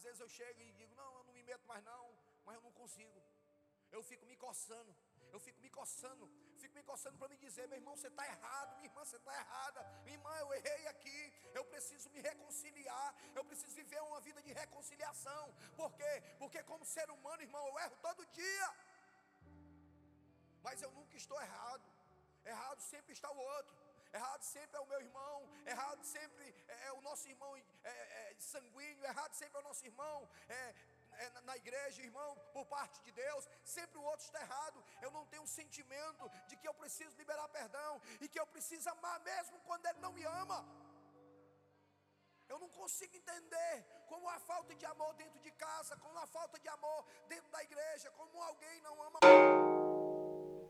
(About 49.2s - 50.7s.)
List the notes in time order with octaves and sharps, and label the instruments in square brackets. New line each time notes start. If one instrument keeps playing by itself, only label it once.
[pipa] D#3 F#3 G#3